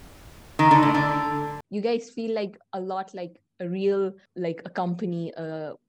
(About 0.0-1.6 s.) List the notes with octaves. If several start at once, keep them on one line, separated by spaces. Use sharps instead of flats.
D#3
D3
A2
D3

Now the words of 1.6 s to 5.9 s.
you guys feel like a lot like a real like a company a